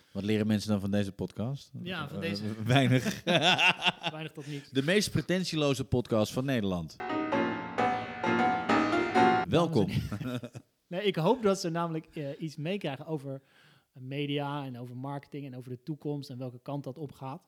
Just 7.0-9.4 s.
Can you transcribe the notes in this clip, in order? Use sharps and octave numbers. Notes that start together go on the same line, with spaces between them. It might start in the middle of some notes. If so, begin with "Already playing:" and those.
Already playing: A#1 F#4
D#4
A#2 F3 C#4
A#1 B3
A#2 F3
B3
A#1 D#4
F4
A#2 F3 F#4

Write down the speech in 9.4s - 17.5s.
Welkom. Nee, ik hoop dat ze namelijk eh, iets meekrijgen over media en over marketing en over de toekomst en welke kant dat op gaat.